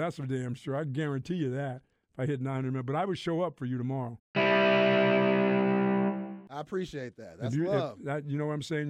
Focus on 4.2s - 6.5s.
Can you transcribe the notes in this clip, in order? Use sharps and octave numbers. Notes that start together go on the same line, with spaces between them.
G3 E4